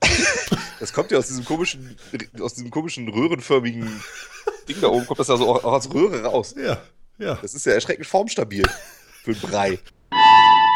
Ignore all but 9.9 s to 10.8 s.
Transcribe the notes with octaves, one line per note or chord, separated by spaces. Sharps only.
A5 B5